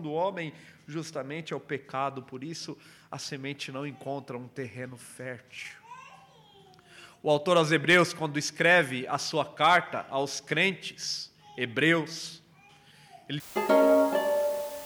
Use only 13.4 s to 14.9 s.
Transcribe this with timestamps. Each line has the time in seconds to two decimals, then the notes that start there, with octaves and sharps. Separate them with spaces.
13.56 G#4 A5
13.69 C#4 A#4 D#5 A#5
14.13 D5 A5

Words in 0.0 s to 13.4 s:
do homem, justamente é o pecado. Por isso, a semente não encontra um terreno fértil. O autor aos Hebreus, quando escreve a sua carta aos crentes hebreus, ele